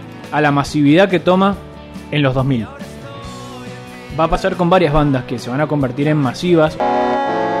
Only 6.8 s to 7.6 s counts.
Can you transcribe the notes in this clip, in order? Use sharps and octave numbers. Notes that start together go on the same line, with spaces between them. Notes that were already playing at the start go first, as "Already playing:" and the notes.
Already playing: B2 G#3 B3 C#4
A2 F3 A3